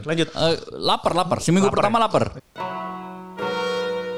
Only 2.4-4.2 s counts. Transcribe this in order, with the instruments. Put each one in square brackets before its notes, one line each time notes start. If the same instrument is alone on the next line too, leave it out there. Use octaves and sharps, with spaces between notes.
[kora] F#3 E4 F#5
[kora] G#2 F#3 [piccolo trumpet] A#4 [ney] B4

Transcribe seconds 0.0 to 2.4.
Lanjut. Eh, lapar lapar. Seminggu Lapar pertama ya? lapar.